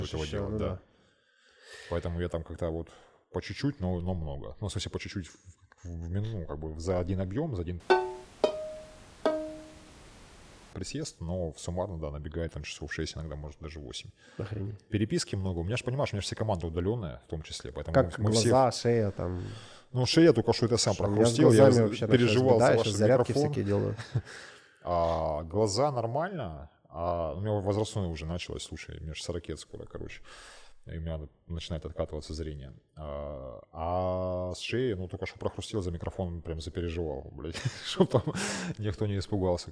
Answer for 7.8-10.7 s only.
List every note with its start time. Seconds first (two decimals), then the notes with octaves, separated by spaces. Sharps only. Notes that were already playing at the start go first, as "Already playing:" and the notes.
7.90 F#4 D#5 A5
8.44 D#5
9.26 D#4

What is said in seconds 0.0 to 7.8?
этого дела, ну да. да. Поэтому я там как-то вот по чуть-чуть, но, но много. Ну, в смысле, по чуть-чуть в, в ну, как бы за один объем, за один